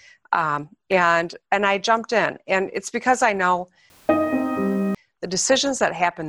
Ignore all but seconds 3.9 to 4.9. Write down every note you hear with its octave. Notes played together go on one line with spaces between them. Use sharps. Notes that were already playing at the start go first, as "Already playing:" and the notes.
D#4 D#5
C4
G3